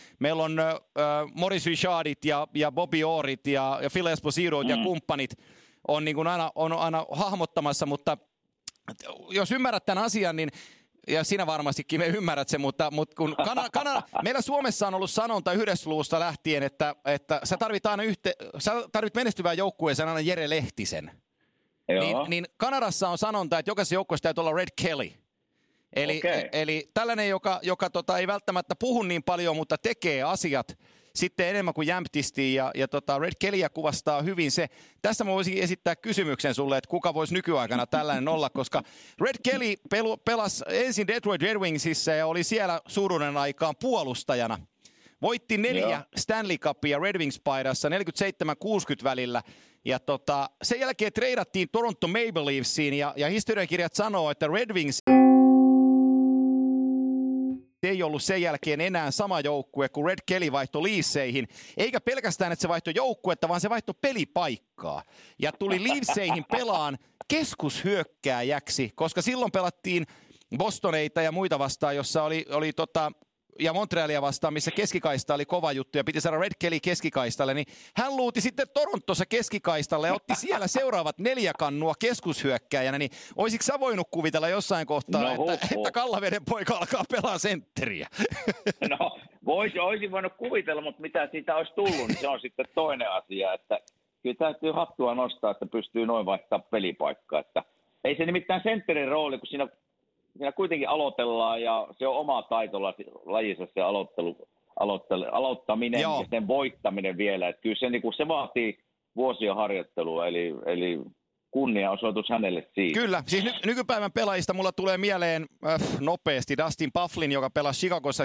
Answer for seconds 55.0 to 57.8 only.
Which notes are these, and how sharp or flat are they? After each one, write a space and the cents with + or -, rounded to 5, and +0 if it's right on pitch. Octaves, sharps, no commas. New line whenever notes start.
C4 +0 F#4 +0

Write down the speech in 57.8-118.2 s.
ei ollut sen jälkeen enää sama joukkue kuin Red Kelly vaihtoi Leafseihin. Eikä pelkästään, että se vaihtoi joukkuetta, vaan se vaihtoi pelipaikkaa. Ja tuli Leafseihin pelaan keskushyökkääjäksi, koska silloin pelattiin Bostoneita ja muita vastaan, jossa oli, oli tota, ja Montrealia vastaan, missä keskikaista oli kova juttu ja piti saada Red Kelly keskikaistalle, niin hän luuti sitten Torontossa keskikaistalle ja otti siellä seuraavat neljä kannua keskushyökkääjänä, niin olisitko sä voinut kuvitella jossain kohtaa, no, että, että Kallaveden poika alkaa pelaa sentteriä? No, voisi, olisin voinut kuvitella, mutta mitä siitä olisi tullut, niin se on sitten toinen asia, että kyllä täytyy hattua nostaa, että pystyy noin vaihtaa pelipaikkaa, että ei se nimittäin sentterin rooli, kun siinä siinä kuitenkin aloitellaan ja se on oma taito lajissa se aloittelu, aloittelu, aloittaminen Joo. ja sen voittaminen vielä. Että kyllä se, niin kuin, se vaatii vuosia harjoittelua, eli, eli kunniaosoitus hänelle siitä. Kyllä, siis ny- nykypäivän pelaajista mulla tulee mieleen äh, nopeasti Dustin Pufflin, joka pelasi Chicagossa